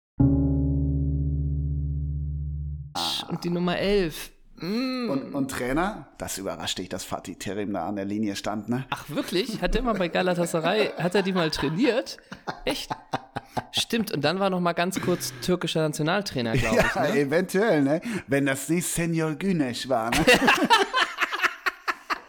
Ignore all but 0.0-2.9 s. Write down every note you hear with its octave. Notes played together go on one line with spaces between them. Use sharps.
D2 C3 C#4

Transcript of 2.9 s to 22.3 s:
Sasch und die Nummer 11. Und, und Trainer, das überrascht dich, dass Fatih Terim da an der Linie stand, ne? Ach, wirklich? Hat er mal bei Galatasaray, hat er die mal trainiert? Echt? Stimmt, und dann war noch mal ganz kurz türkischer Nationaltrainer, glaube ich. Ja, Ne? eventuell, ne? Wenn das nicht Senior Güneş war, ne?